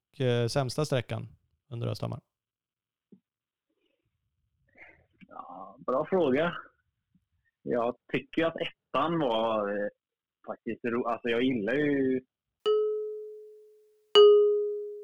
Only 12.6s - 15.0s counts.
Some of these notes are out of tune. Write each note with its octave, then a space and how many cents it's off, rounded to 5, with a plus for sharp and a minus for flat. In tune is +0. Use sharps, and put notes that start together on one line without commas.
G#4 +45
G#4 +0